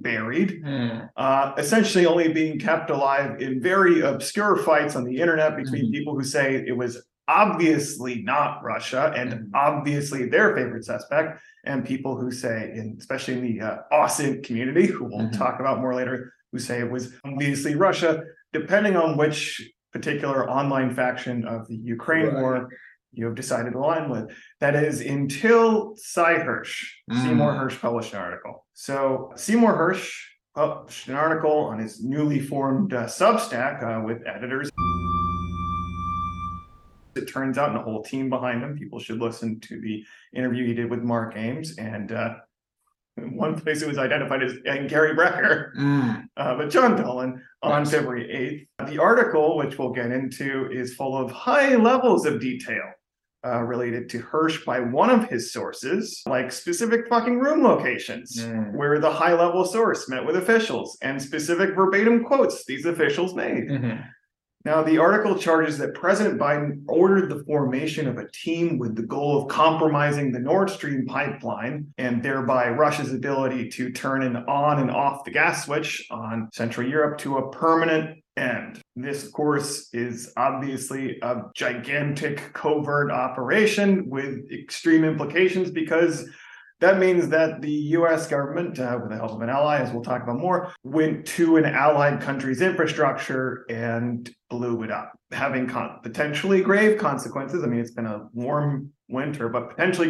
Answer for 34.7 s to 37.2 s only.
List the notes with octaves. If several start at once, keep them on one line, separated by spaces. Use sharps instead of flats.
B1 F2 B2 D6